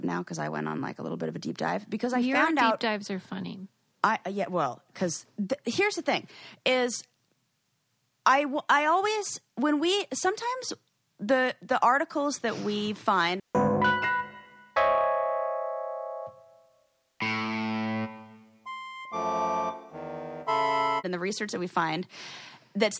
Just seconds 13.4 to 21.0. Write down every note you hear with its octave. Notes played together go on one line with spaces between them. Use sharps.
G#1 D2 B4
B5 F#6
A#6 C7 E7
C5 C#5 D#5 E5 G#5 C#6
A2
C6
F#2 F3 A3 D6
E2 D#3
C#3 A4 E5 B5 C6